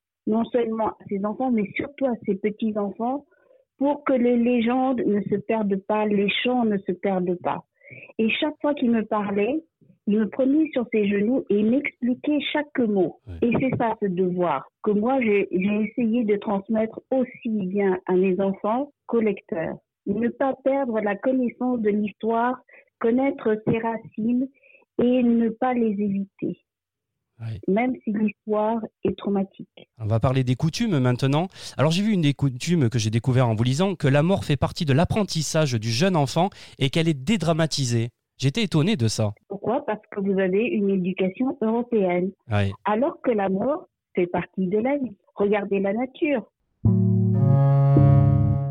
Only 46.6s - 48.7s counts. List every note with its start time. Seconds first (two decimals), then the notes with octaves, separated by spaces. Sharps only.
46.85 A2 F#3
47.37 C#3
47.96 D#1 G#2 D4